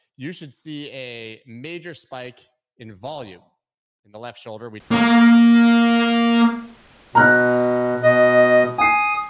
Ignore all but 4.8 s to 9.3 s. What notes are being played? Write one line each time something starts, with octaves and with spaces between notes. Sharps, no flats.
A#3 A#4
B2 A#5 F6 F#6
B2 D#5
G#5 D#6 C7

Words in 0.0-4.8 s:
you should see a major spike in volume in the left shoulder. We